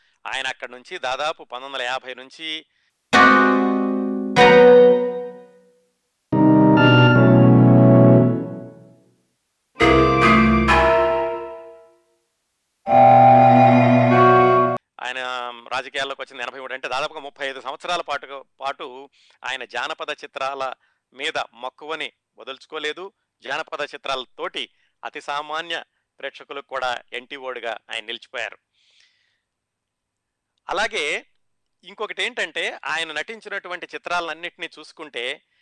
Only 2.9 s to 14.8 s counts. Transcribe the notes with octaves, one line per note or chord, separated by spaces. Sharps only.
G#3 C4 F#4 G4 D5 D#5
F#3 B3 G5 A#5
C3 D#3 G3 D#4
B2 D4 A5 F6
B2 E3 F#3 A3 C#4
C2 E3 A#3 G#4 C5 D6
A3 F4 D#6 C7
F4 A#4 E5 G#5 B5 E6
B2 F4 D5 E5 F#5 G5
F3 F#3 F#4 C#6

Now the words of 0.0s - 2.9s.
ఆయన అక్కడి నుంచి దాదాపు పంతొమ్మిది వందల యాభై నుంచి